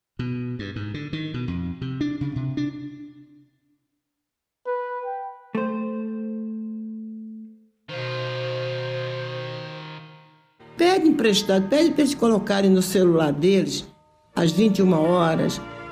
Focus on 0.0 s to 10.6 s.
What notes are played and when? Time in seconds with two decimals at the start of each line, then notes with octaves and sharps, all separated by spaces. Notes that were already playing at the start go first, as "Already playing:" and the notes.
0.19 B2
0.59 G2
0.76 G#2
0.94 D3
1.13 D#3
1.34 B2
1.48 F2
1.81 C3
2.01 D4
2.21 C#3
2.36 C3
2.57 D4
4.66 B4
5.06 G5
5.55 A3 C5
7.89 B2 D#3 F4 C5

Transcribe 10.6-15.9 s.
Pede emprestado, pede para eles colocarem no celular deles, às 21 horas,